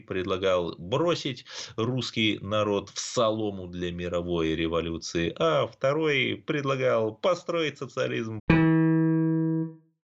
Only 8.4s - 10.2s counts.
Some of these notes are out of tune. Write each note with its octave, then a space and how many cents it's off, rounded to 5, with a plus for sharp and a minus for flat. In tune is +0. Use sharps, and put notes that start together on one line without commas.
E3 -35